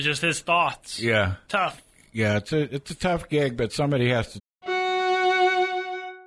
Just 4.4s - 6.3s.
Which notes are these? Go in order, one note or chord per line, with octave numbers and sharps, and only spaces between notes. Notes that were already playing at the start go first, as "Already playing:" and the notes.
F#4 F#5